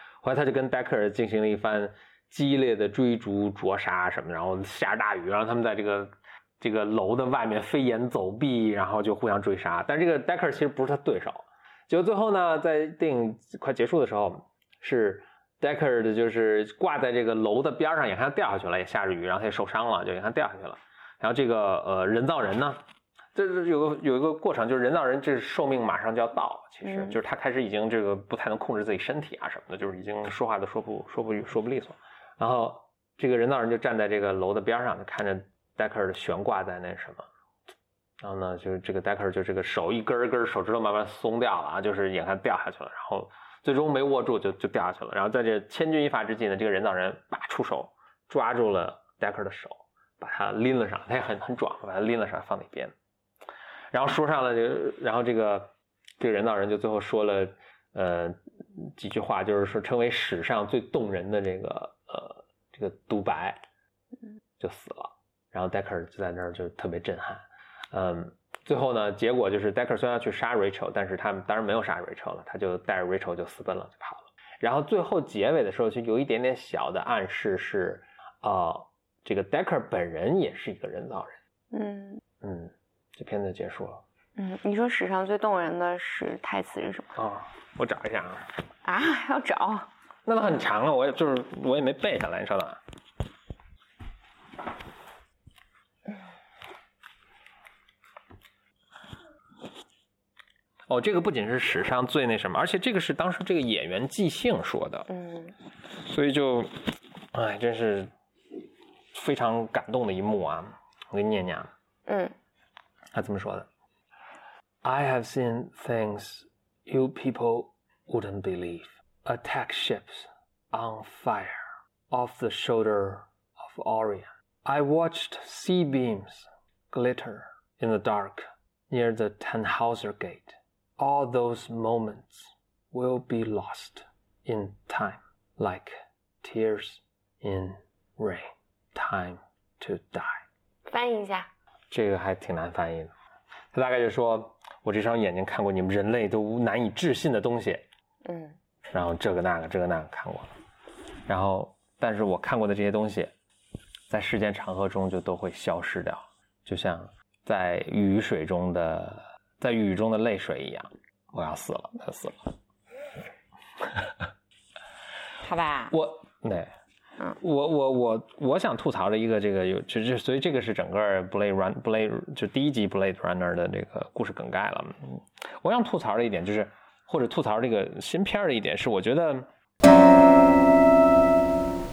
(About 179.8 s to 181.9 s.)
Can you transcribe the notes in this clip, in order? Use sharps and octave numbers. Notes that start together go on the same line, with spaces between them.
F3 F#3 C4 C#4 D5 E5 A#5